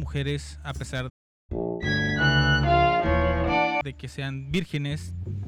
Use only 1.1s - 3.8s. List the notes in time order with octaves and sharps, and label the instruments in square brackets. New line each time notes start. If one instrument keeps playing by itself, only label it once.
[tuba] A#1 [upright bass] A#2
[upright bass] G1 G2 [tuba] D2 [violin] G#6 B6
[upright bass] C#2 [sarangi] E3 [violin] F#6
[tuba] A#1 [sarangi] F4 [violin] F5
[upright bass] D#1 A#3 [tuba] E3 [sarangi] F3 [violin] C#5
[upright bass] A#3 [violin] D4 D5 [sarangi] F#5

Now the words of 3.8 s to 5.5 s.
de que sean vírgenes